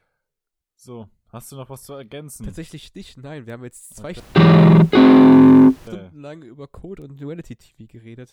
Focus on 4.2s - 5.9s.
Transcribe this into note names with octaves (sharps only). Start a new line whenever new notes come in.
E3 F#3 G#3 G4
C4 F#4 G#4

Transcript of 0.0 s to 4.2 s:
So, hast du noch was zu ergänzen? Tatsächlich nicht, nein. Wir haben jetzt zwei Okay.